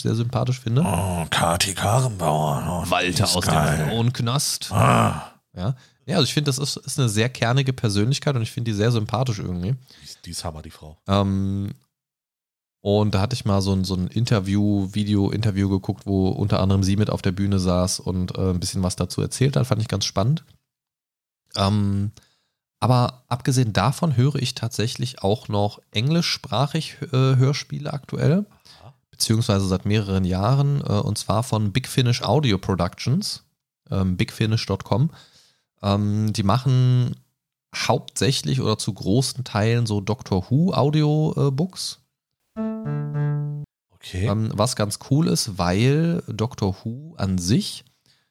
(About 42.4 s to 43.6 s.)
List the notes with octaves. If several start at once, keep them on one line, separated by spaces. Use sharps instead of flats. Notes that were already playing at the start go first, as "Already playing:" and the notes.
A3
D3
D3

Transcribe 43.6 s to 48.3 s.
Okay. Ähm, was ganz cool ist, weil Doctor Who an sich